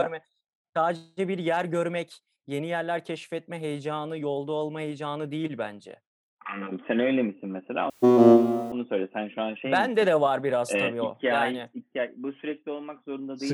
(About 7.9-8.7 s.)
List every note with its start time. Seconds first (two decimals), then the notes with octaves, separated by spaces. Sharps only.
8.03 B2
8.18 A#2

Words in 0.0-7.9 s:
görme, sadece bir yer görmek, yeni yerler keşfetme heyecanı, yolda olma heyecanı değil bence. Anladım. Sen öyle misin mesela?